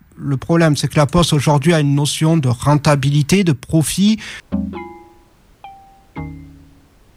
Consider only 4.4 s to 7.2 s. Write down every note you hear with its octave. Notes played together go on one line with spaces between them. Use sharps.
E2 F#3 G#3 C4 D4
E4 F4 G#5 B5 C7
G5
G#1 E2 D#3 C#4 D#4 C7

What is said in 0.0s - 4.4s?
le problème, c'est que la Poste aujourd'hui a une notion de rentabilité, de profit,